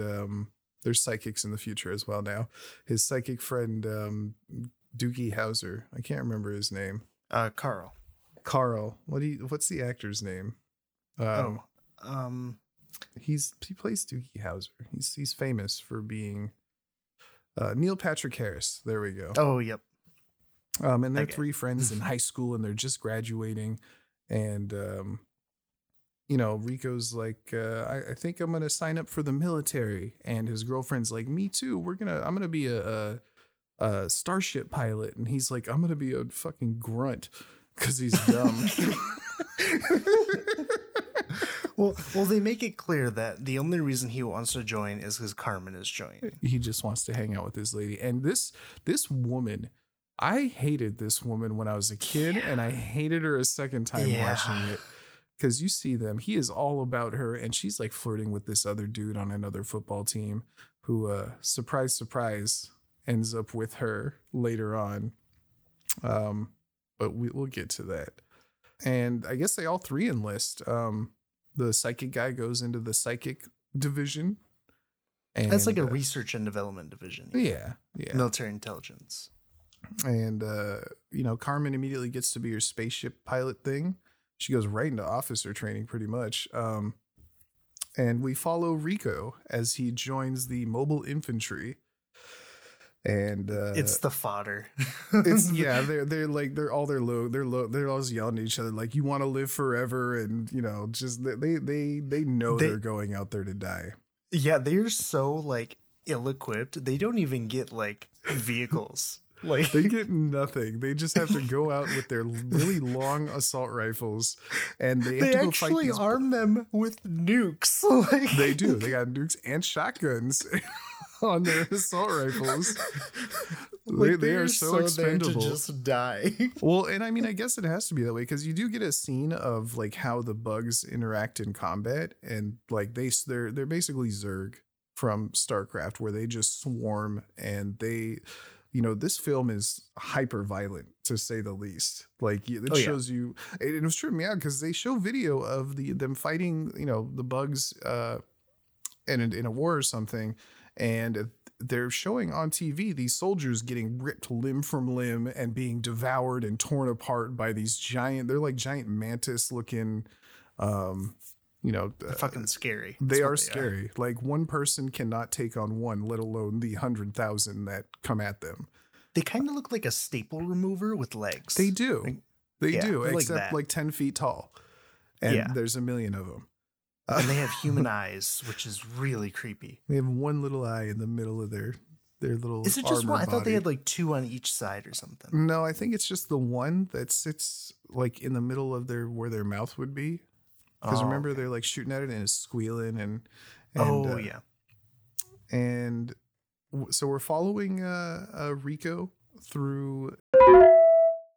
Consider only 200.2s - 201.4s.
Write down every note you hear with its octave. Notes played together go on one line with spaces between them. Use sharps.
C5
B5
F#4
F5
E5